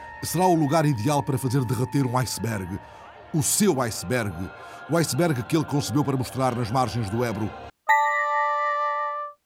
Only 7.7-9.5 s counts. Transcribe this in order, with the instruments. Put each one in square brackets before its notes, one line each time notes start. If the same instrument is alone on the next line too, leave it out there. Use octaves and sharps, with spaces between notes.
[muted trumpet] D5 [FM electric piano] A5 A#6 B6